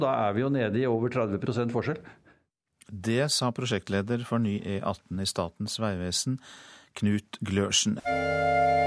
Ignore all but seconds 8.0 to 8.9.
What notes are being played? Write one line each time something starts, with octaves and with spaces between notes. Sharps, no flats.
F2 D#3 D5 F5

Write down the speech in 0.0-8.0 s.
da er vi jo nede i over 30% forskjell. Det sa prosjektleder for ny E18 i Statens vegvesen, Knut Glørsen.